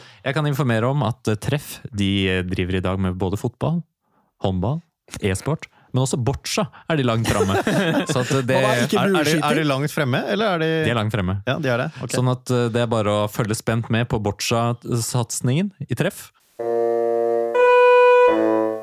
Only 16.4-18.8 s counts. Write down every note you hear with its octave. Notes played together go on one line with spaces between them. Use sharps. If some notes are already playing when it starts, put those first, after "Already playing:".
A#2
B4
A2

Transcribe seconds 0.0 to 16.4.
Jeg kan informere om at Treff de driver i dag med både fotball, håndball, e-sport, men også boccia er de langt framme. Så at det, Er, er, de, er de langt fremme, eller er de de er langt fremme. Ja, de er det. Okay. Sånn at eh, det er bare å følge spent med på boccia-satsingen i treff.